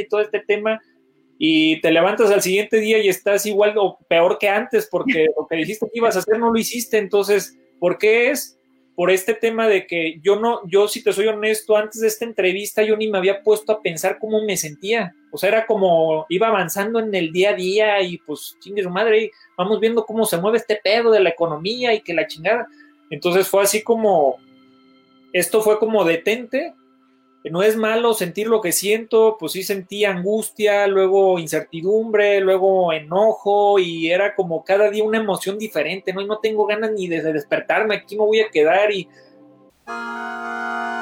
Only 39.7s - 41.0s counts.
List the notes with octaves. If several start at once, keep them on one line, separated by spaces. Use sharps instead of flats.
A#3 F4 G#4 G#5
F#5
F#5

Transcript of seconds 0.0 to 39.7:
y todo este tema. Y te levantas al siguiente día y estás igual o peor que antes porque lo que dijiste que ibas a hacer no lo hiciste. Entonces, ¿por qué es? Por este tema de que yo no, yo si te soy honesto, antes de esta entrevista yo ni me había puesto a pensar cómo me sentía. O sea, era como iba avanzando en el día a día y pues chingue su madre, vamos viendo cómo se mueve este pedo de la economía y que la chingada entonces fue así como, esto fue como detente, no es malo sentir lo que siento, pues sí sentí angustia, luego incertidumbre, luego enojo y era como cada día una emoción diferente, ¿no? No tengo ganas ni de despertarme, aquí me voy a quedar y...